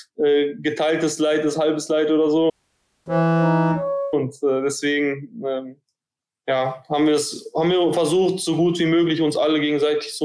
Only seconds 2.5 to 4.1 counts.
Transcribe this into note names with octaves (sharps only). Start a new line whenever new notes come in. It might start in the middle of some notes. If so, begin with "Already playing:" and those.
E3 C5
D#4
C#5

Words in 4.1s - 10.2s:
Und äh, deswegen äh, ja, haben wir es, haben wir versucht, so gut wie möglich uns alle gegenseitig zu